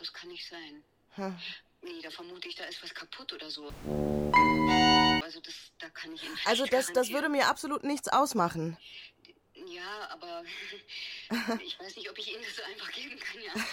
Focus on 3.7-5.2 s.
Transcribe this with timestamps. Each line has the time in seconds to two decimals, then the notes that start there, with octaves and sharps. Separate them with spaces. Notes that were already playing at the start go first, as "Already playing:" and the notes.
3.85 D2
4.34 D#2 B5 C7
4.67 F#5 A#5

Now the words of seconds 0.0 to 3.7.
Das kann nicht sein. Hm. Nee, da vermute ich, da ist was kaputt oder so.